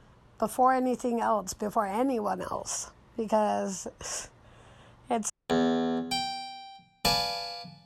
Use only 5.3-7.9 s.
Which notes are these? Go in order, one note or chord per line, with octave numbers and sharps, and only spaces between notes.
E2
G5
B4 D5 F5 G#5 A5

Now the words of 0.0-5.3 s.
before anything else, before anyone else, because it's